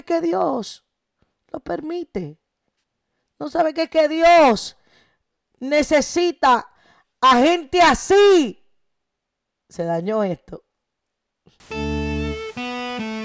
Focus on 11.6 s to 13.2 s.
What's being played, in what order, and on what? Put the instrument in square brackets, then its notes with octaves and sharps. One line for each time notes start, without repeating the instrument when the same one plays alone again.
[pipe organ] D2 D3 A3 D4 [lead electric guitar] A4
[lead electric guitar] B3
A3